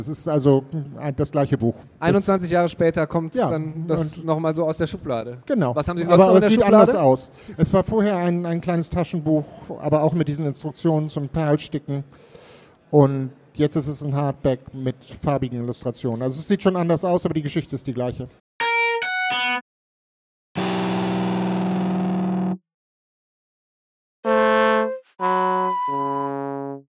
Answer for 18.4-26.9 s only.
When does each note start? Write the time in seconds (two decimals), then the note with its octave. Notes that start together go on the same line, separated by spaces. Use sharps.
18.61 A#4
19.03 F#5
19.32 B3
20.57 F#3 E4 G4
24.25 A3 C5
25.21 F#3 B5
25.89 C#3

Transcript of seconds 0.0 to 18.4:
Es ist also ein- das gleiche Buch. Das, 21 Jahre später kommt Ja, dann das und- nochmal so aus der Schublade. Genau. Was haben Sie sonst aber noch in es der sieht Schublade? anders aus. Es war vorher ein, ein kleines Taschenbuch, aber auch mit diesen Instruktionen zum Perlsticken. Und jetzt ist es ein Hardback mit farbigen Illustrationen. Also es sieht schon anders aus, aber die Geschichte ist die gleiche.